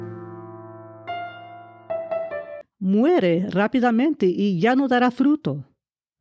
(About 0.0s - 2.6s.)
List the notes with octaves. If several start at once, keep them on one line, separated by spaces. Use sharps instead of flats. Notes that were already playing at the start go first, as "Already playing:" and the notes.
Already playing: A2 F3
F5
E5
E5
D5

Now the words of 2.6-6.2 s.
muere rápidamente y ya no dará fruto.